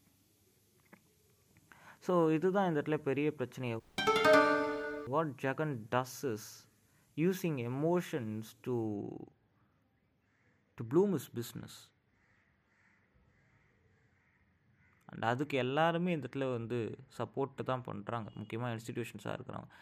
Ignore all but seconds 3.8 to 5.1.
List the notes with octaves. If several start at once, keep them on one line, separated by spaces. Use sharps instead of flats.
G5
A4
F5
D#4
D4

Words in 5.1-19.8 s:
What Jagan does is using emotions to to bloom his business and அதுக்கு எல்லாருமே இந்த இடத்துல வந்து சப்போர்ட்டு தான் பண்ணுறாங்க முக்கியமாக இன்ஸ்டிடியூஷன்ஸாக இருக்கிறாங்க